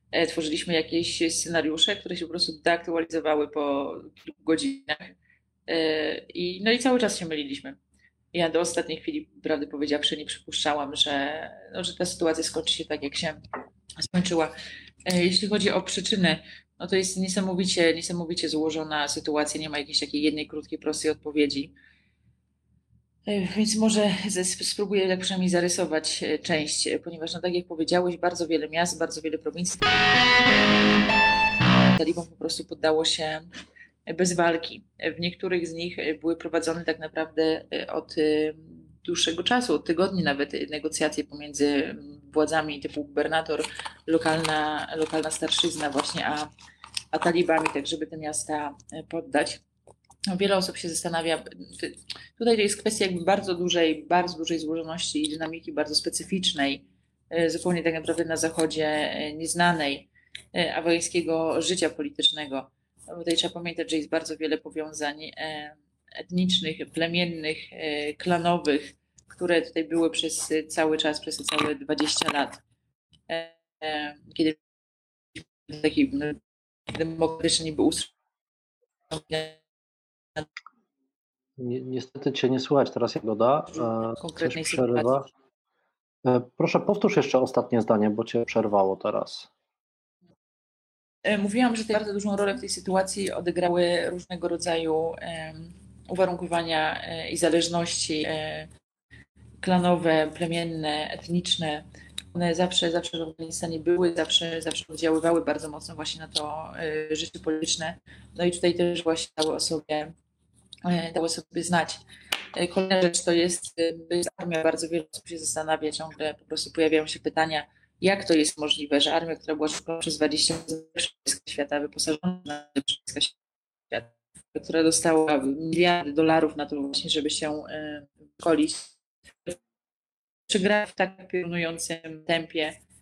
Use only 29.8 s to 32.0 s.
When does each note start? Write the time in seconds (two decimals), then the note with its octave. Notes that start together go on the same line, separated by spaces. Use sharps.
29.82 G#4 F#5
30.14 B3
30.46 G#3 C4
31.10 A5
31.61 B1